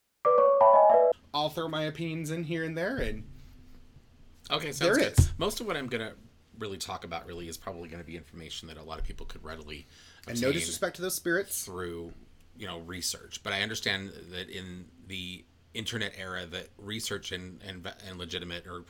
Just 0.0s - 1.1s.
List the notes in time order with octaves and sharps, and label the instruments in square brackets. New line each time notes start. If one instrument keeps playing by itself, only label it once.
[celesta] B4 D5 D6
C#5 C#6
C#5 E5 G5 A5 B5
D#5 G#5
B4 D5 E5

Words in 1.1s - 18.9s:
I'll throw my opinions in here and there, and Okay, sounds There good. is. Most of what I'm gonna really talk about really is probably going to be information that a lot of people could readily and no disrespect to those spirits. through you know research. But I understand that in the internet era, that research and and, and legitimate or,